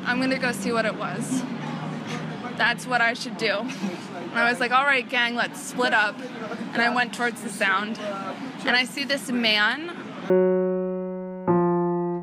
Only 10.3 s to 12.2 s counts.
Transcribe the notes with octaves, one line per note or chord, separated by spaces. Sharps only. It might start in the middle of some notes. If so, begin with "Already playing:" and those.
Already playing: F#3
F3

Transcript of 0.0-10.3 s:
I'm gonna go see what it was. That's what I should do. And I was like, all right, gang, let's split up. And I went towards the sound. And I see this man